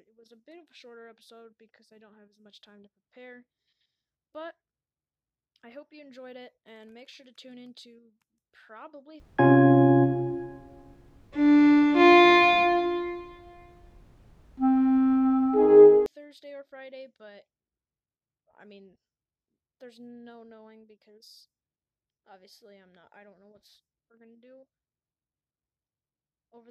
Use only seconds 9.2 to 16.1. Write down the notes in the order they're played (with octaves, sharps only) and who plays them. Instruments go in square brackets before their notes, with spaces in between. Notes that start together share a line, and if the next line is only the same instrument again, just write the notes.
[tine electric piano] C3 C#4 F4 G#5 G#6
[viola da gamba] D4
F4
[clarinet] C4
[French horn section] D#3 G#4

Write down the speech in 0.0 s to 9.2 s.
It was a bit of a shorter episode because I don't have as much time to prepare. But I hope you enjoyed it and make sure to tune in to probably